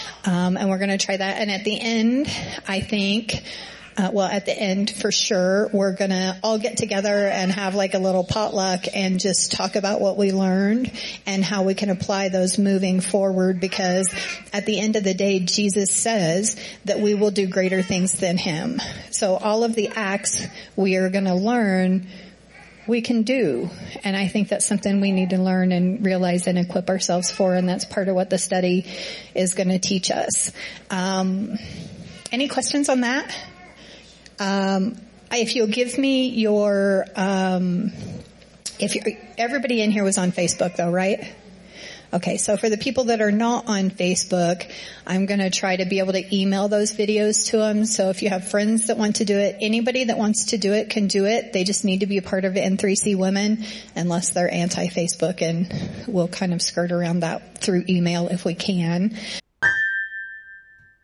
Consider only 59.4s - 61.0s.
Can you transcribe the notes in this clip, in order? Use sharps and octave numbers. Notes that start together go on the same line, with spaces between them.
G6 A6 A#6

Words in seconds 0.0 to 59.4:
Um, and we're going to try that. And at the end, I think uh, well, at the end for sure, we're gonna all get together and have like a little potluck and just talk about what we learned and how we can apply those moving forward because at the end of the day, Jesus says that we will do greater things than Him. So all of the acts we are gonna learn we can do. And I think that's something we need to learn and realize and equip ourselves for. And that's part of what the study is going to teach us. Um, any questions on that? Um, if you'll give me your, um, if everybody in here was on Facebook though, right? Okay, so for the people that are not on Facebook, I'm going to try to be able to email those videos to them. So if you have friends that want to do it, anybody that wants to do it can do it. They just need to be a part of N3C Women unless they're anti-Facebook and we'll kind of skirt around that through email if we can.